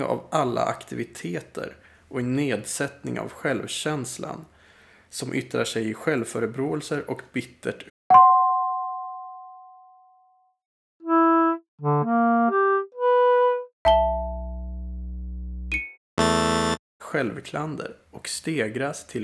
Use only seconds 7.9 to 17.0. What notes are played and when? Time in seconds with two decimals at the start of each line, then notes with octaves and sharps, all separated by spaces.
8.10 F#5 C6
11.03 E4
11.81 D3
12.04 A#3
12.50 G4
12.94 B4
13.85 B1 E5 A5 G7
15.72 C#7 D#7
16.18 E2 A3 A6